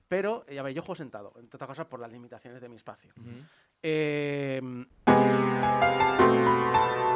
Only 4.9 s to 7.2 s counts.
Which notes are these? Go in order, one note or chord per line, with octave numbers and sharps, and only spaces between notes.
C3 G#3 B3 G#5
G#5
F5
A5
B2 A3 C4 C6
B5
A5